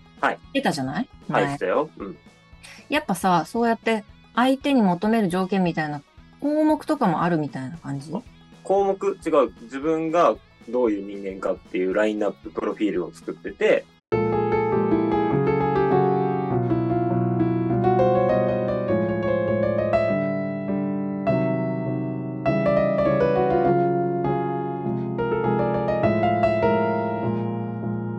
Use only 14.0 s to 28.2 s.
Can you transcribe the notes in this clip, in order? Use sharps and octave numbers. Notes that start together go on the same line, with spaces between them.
A#2 F3 G#3 A4
G#4
A4
A#2 F3 G#3 G4
E4
G#4
C#3 F#3 G#4
A4
G#4
G4
C#3 F#3 F#4
B2 F#3 F4
E4
F4
B2 F#3
E4
B2 G3 F4
F#4
C5
C#5
B2 G3 D#5
D#5
D5
A2 F3 G#3 C#5
C#5
C#5
C5
A2 F3 G#3 C#5
D5
D#5
E5
D3 G3
D3 G3
C3 D#3 F#3 E5
C3 D#3 F#3
C#3 E3 G3 E5
D5
D#5
D5
C#3 E3 G3 C#5
B4
F#4
F4
C#3 F#3 F4
C#3 F#3 G#4
C3 F3 G#3
A#4
A4
C3 F3 G#3 G#4
D5
D5
D#5
A2 F3 G#3 E5
F5
E5
A2 F3 G#3 A#4
A#2 F3 G#3
A#2 F3 G#3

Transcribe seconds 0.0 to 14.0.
はい。出たじゃない？はい、前したよ。うん。やっぱさ、そうやって相手に求める条件みたいな項目とかもあるみたいな感じ？項目、違う。自分がどういう人間かっていうラインナップ、プロフィールを作ってて、